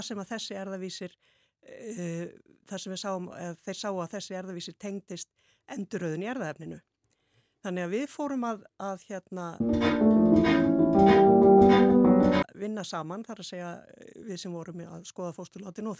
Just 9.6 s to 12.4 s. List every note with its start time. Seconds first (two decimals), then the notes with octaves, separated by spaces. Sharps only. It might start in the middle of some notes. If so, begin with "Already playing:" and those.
Already playing: A#2
9.69 D4
9.85 D4
10.01 A3
10.16 F3
10.32 E3
10.48 C#4
10.63 C#4
10.79 E3
10.95 G3
11.10 G3
11.27 A#2
11.42 G3
11.57 B3
11.73 B3
11.89 B3
12.04 F#3
12.20 D4